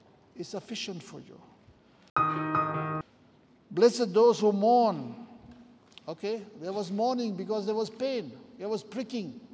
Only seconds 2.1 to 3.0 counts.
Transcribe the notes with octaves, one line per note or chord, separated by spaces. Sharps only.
D#3 D#6
D#4
D#3 D#6
D#3